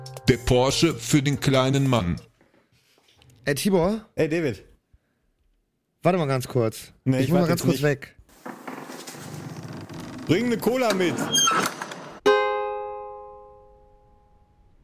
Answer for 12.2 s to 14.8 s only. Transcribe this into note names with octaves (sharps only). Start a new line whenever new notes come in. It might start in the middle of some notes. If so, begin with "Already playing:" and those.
G#4 C5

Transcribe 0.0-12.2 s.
Der Porsche für den kleinen Mann. Ey, Tibor, Ey, David. warte mal ganz kurz. Nee, ich ich muss mal ganz kurz nicht. weg. Bring eine Cola mit.